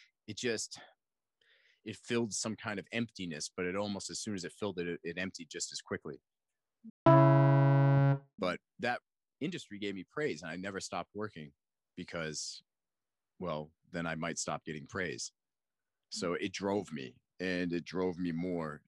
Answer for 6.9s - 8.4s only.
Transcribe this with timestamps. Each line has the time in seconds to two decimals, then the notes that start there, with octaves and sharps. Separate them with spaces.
7.06 C#3 E4